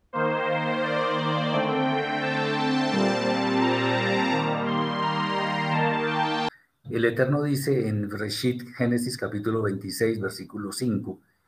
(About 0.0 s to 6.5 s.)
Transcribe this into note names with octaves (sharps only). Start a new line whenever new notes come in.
D#3 A#3 C5
D5
D3 A3 C4 G5
A5
A#2 G3 C4
A#5
D#3 G3 A#3
C6
A#5
D#3 A#3 A5
G5